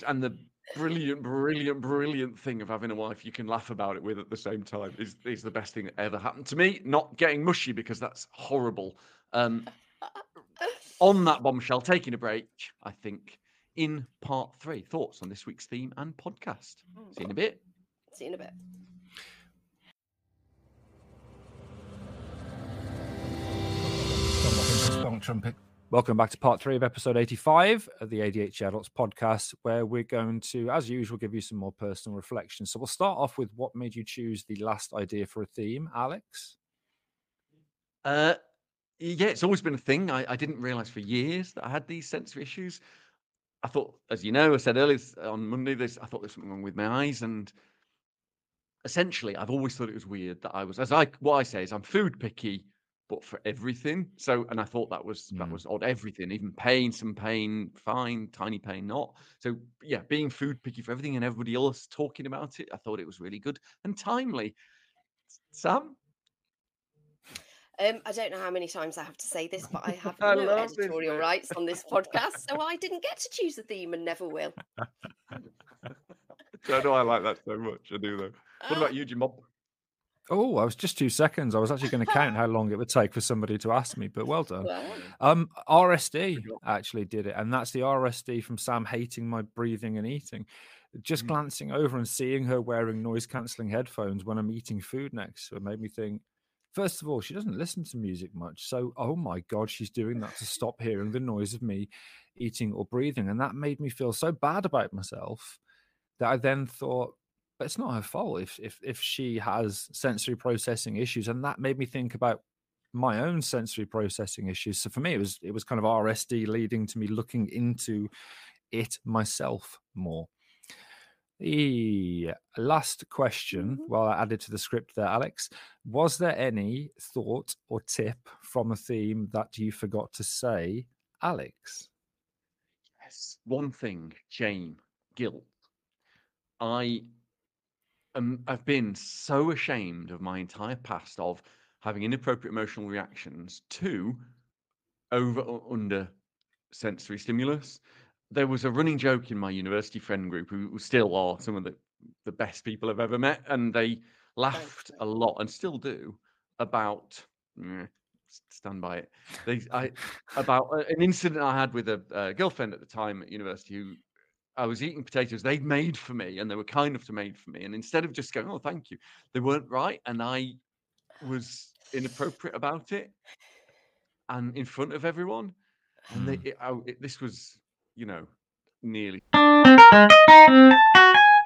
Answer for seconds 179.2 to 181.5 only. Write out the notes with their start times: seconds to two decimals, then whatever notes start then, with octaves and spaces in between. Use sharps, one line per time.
179.34 D4
179.65 C4
179.78 A#4
179.92 G#3
180.10 D#5
180.28 D#4
180.48 C4
180.71 A5
180.95 F#4
181.14 G#5